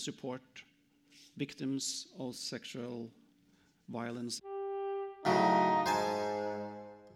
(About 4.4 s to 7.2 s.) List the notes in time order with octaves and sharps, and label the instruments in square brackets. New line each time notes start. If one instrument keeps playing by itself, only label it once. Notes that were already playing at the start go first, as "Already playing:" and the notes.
[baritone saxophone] G4
[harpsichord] A2 C#3 F#3 [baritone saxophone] D#4
[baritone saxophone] G#2 [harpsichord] C5 G#5 A5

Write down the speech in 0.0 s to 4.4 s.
support victims of sexual violence